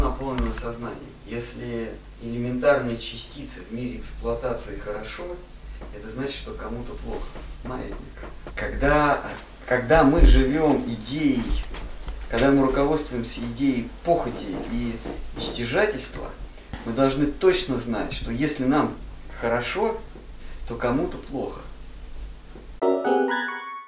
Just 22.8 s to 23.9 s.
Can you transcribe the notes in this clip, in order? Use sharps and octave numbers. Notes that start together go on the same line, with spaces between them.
C#4 F#4 A#4 D5 E5
B3 C4 G4 G#4 F#5
A#5 B5 F#6 G#6 A6
C#6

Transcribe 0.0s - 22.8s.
наполнено сознанием. Если элементарные частицы в мире эксплуатации хорошо, это значит, что кому-то плохо. Маятник. Когда, когда мы живем идеей, когда мы руководствуемся идеей похоти и стяжательства, мы должны точно знать, что если нам хорошо, то кому-то плохо.